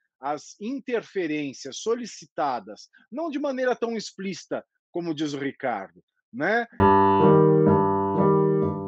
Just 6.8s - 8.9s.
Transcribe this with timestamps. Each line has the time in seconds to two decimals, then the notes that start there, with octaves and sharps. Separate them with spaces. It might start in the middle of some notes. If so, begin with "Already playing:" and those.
Already playing: G2
7.20 D#3 G3
7.66 G2
8.14 D#3 G3
8.62 G2